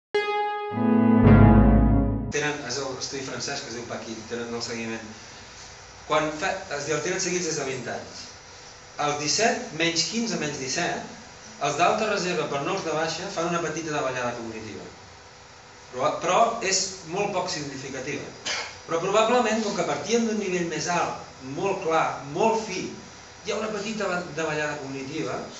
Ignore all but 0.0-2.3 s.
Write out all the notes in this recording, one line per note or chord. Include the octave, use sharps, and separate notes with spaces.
G#4
A2 B3
A1 G#2 C#3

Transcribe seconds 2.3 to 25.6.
tenen, és l'estudi francès que es diu Paquí, tenen el seguiment. Quan fa, es tenen seguits des de 20 anys. Els 17, menys 15, menys 17, els d'alta reserva per no els de baixa fan una petita davallada cognitiva. Però, però és molt poc significativa. Però probablement, com que partíem d'un nivell més alt, molt clar, molt fi, hi ha una petita davallada cognitiva